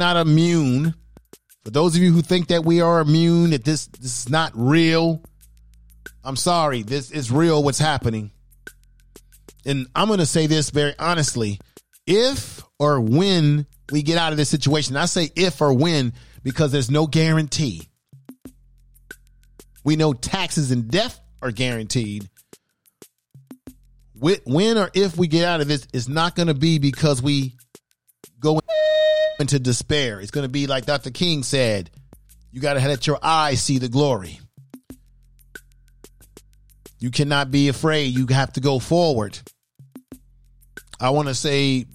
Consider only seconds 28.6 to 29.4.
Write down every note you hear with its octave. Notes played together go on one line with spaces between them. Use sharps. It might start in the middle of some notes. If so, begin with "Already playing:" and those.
E5
D#5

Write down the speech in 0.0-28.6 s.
not immune. For those of you who think that we are immune, that this, this is not real, I'm sorry. This is real what's happening. And I'm going to say this very honestly. If or when we get out of this situation, I say if or when because there's no guarantee. We know taxes and death are guaranteed. When or if we get out of this, it's not going to be because we go